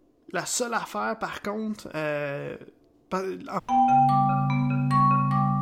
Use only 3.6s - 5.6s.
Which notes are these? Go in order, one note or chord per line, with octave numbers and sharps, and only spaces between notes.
B3 G5
C#3 G5
G3 D6
C#3
B3
C#3
G3 C#6
C#3
G3 D6